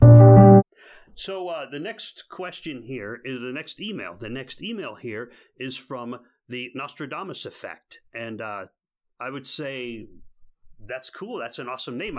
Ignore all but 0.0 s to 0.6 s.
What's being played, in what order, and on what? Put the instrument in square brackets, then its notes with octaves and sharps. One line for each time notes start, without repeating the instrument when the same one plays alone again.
[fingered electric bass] A#2 [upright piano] D4
[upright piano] G4
[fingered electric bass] G3 [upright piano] G4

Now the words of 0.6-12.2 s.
So uh, the next question here is the next email. The next email here is from the Nostradamus effect, and uh, I would say that's cool. That's an awesome name.